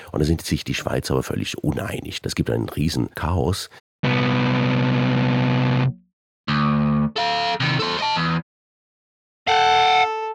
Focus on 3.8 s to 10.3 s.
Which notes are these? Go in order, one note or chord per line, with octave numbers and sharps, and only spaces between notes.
C2 B3
D2
A4 F5
C3 D#3
A4 C5
D#5 A5
E2
A4 F5 F#5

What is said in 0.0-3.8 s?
Und da sind sich die Schweizer aber völlig uneinig. Das gibt einen riesen Chaos.